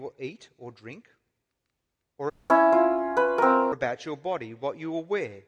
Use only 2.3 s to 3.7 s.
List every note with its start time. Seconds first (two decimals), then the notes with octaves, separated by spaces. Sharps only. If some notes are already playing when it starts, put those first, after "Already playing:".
2.50 C#4 E4
2.72 F4
3.17 B4
3.38 C4 A#4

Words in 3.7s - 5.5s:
about your body, what you will wear.